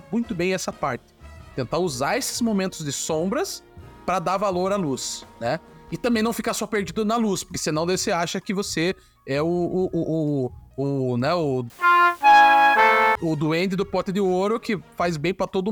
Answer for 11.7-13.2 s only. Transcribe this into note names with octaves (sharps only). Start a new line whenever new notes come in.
F4
C#4 E4 G#5
A3 A#3 A4 C5 A5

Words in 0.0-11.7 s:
muito bem essa parte. Tentar usar esses momentos de sombras para dar valor à luz, né? E também não ficar só perdido na luz, porque senão você acha que você é o, o, o, o, o, né, o,